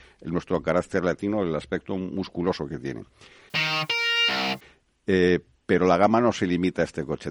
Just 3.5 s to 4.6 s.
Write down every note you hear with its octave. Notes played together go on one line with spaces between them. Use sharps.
D#3
A#4
C2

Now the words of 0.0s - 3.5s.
nuestro carácter latino, el aspecto musculoso que tiene.